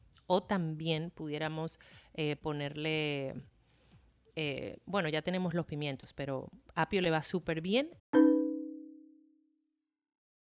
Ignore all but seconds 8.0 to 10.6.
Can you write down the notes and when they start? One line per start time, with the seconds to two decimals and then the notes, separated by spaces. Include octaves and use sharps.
8.13 C#4 D#4 B4